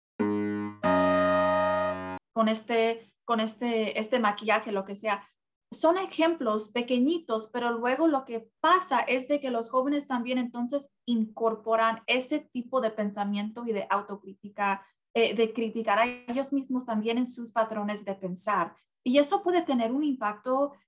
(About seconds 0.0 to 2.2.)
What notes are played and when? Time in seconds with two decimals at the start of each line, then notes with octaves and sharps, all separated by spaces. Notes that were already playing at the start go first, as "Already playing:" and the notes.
0.20 G#2
0.84 F#2 D#5